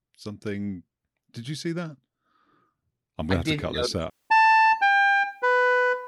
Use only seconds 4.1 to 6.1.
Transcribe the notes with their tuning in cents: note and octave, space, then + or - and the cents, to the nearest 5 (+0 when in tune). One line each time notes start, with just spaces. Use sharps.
A5 +10
G5 +30
B4 +10